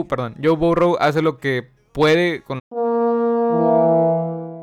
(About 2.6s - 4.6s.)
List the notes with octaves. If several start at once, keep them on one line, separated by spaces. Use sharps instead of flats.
A#3
E3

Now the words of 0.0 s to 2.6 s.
perdón, Joe Burrow hace lo que puede con